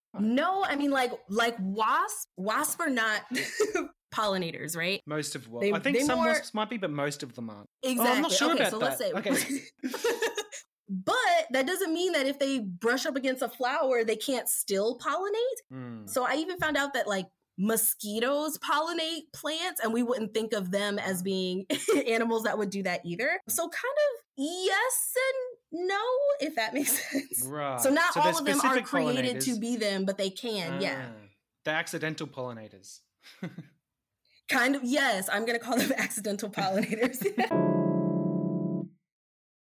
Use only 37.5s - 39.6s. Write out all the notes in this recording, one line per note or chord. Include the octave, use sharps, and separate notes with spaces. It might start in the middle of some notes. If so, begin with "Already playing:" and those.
D3 F3 F#3 G#3 D4 E4